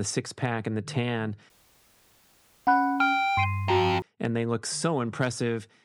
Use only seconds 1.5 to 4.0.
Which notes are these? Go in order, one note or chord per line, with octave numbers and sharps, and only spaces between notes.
C#4 F#5 B5 F#6
G5 F6
G2 C6 C7 D#7
F2 F#4 A#5